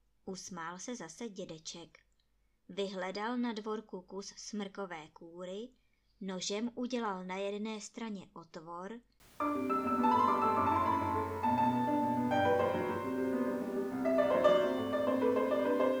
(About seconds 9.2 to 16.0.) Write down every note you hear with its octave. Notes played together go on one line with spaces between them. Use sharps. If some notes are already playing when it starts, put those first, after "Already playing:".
D4 D6
C3
G3 E6
E2 E6
B3
A5
A2 B5
C6
G3 D6
A2 E6
F#2 D6
A5
E4 C6
F#2 B5
F#2
A3
A3
B2 A5
B2 A5
B3
D4
B2
B3
G2 G5
F#3 B4
F#3 C5
F#3
F#3
C3
C3
B3
G3
G3
G3
C2
C3 E5
C2 D5
F#3 C5
F#3 D5
C4
A2
A2 D5
C4 C5
A3 B4
A3 C5
C3 D5
D4 B4
C3 C5